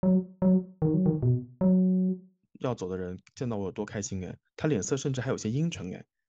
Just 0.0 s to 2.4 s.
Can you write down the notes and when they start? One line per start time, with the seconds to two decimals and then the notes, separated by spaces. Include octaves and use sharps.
0.03 F#3
0.42 F#3
0.82 D#3
0.94 F#3
1.06 D#3
1.23 B2
1.61 F#3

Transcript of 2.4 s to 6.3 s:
要走的人见到我有多开心哎，他脸色甚至还有些阴沉哎。